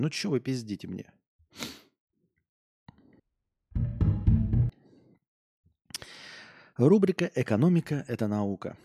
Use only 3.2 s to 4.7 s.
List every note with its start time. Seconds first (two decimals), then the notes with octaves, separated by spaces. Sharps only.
3.75 A#2
4.01 G#2
4.27 A2
4.53 A#2